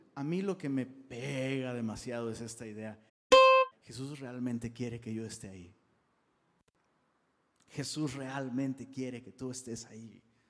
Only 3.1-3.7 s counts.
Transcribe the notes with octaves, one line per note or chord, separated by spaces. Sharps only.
C5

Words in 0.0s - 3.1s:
a mí lo que me pega demasiado es esta idea.